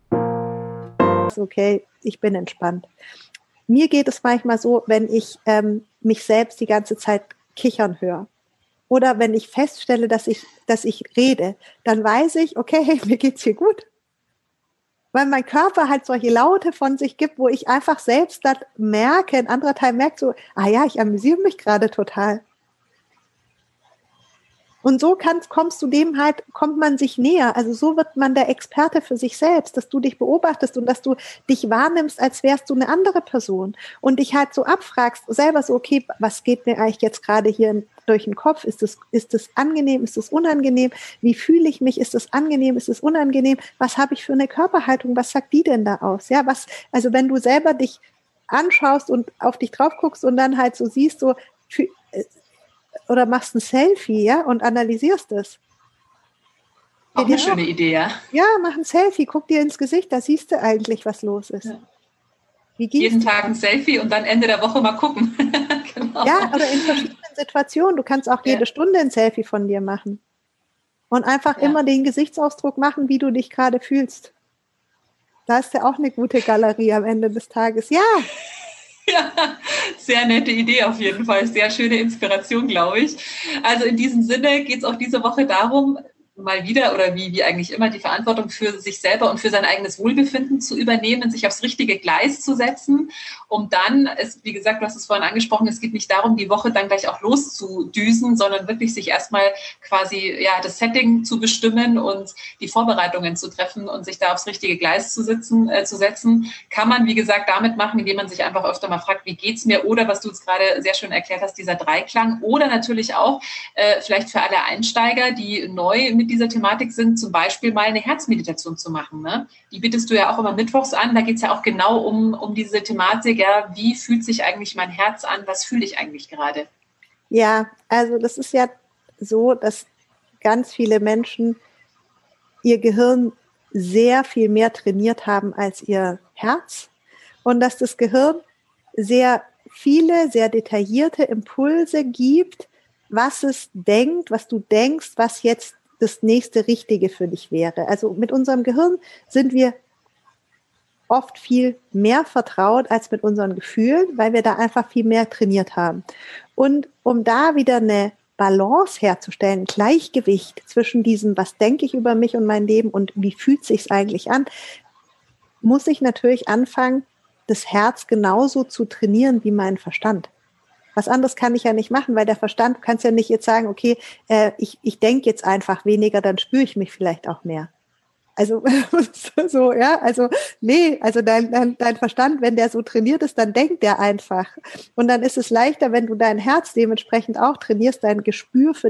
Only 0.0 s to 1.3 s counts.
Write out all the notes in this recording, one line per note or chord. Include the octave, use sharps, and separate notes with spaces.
A#2 F3 A#3
G2 F3 A#3 C5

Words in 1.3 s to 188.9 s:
so, okay, ich bin entspannt. Mir geht es manchmal so, wenn ich ähm, mich selbst die ganze Zeit kichern höre. Oder wenn ich feststelle, dass ich, dass ich rede, dann weiß ich, okay, hey, mir geht's hier gut. Weil mein Körper halt solche Laute von sich gibt, wo ich einfach selbst das merke, ein anderer Teil merkt so, ah ja, ich amüsiere mich gerade total. Und so kannst, kommst du dem halt, kommt man sich näher. Also so wird man der Experte für sich selbst, dass du dich beobachtest und dass du dich wahrnimmst, als wärst du eine andere Person und dich halt so abfragst, selber so, okay, was geht mir eigentlich jetzt gerade hier durch den Kopf? Ist es, ist es angenehm? Ist es unangenehm? Wie fühle ich mich? Ist es angenehm? Ist es unangenehm? Was habe ich für eine Körperhaltung? Was sagt die denn da aus? Ja, was, also wenn du selber dich anschaust und auf dich drauf guckst und dann halt so siehst, so, oder machst ein Selfie, ja, und analysierst es. Auch eine schöne Idee, ja. Ja, mach ein Selfie, guck dir ins Gesicht, da siehst du eigentlich, was los ist. Ja. Jeden Tag ein Selfie und dann Ende der Woche mal gucken. genau. Ja, oder in verschiedenen Situationen. Du kannst auch jede ja. Stunde ein Selfie von dir machen. Und einfach ja. immer den Gesichtsausdruck machen, wie du dich gerade fühlst. Da ist ja auch eine gute Galerie am Ende des Tages. Ja. Ja, sehr nette Idee auf jeden Fall. Sehr schöne Inspiration, glaube ich. Also in diesem Sinne geht es auch diese Woche darum, mal wieder oder wie, wie eigentlich immer die Verantwortung für sich selber und für sein eigenes Wohlbefinden zu übernehmen, sich aufs richtige Gleis zu setzen, um dann, es, wie gesagt, du hast es vorhin angesprochen, es geht nicht darum, die Woche dann gleich auch loszudüsen, sondern wirklich sich erstmal quasi ja das Setting zu bestimmen und die Vorbereitungen zu treffen und sich da aufs richtige Gleis zu sitzen, äh, zu setzen, kann man, wie gesagt, damit machen, indem man sich einfach öfter mal fragt, wie geht's mir? Oder was du jetzt gerade sehr schön erklärt hast, dieser Dreiklang. Oder natürlich auch äh, vielleicht für alle Einsteiger, die neu mit mit dieser Thematik sind, zum Beispiel mal eine Herzmeditation zu machen. Ne? Die bietest du ja auch immer mittwochs an. Da geht es ja auch genau um, um diese Thematik, ja, wie fühlt sich eigentlich mein Herz an, was fühle ich eigentlich gerade? Ja, also das ist ja so, dass ganz viele Menschen ihr Gehirn sehr viel mehr trainiert haben als ihr Herz und dass das Gehirn sehr viele, sehr detaillierte Impulse gibt, was es denkt, was du denkst, was jetzt das nächste Richtige für dich wäre. Also mit unserem Gehirn sind wir oft viel mehr vertraut als mit unseren Gefühlen, weil wir da einfach viel mehr trainiert haben. Und um da wieder eine Balance herzustellen, Gleichgewicht zwischen diesem, was denke ich über mich und mein Leben und wie fühlt sich's eigentlich an, muss ich natürlich anfangen, das Herz genauso zu trainieren wie mein Verstand. Was anderes kann ich ja nicht machen, weil der Verstand, du kannst ja nicht jetzt sagen, okay, äh, ich, ich denke jetzt einfach weniger, dann spüre ich mich vielleicht auch mehr. Also so, ja, also nee, also dein, dein, dein Verstand, wenn der so trainiert ist, dann denkt der einfach. Und dann ist es leichter, wenn du dein Herz dementsprechend auch trainierst, dein Gespür für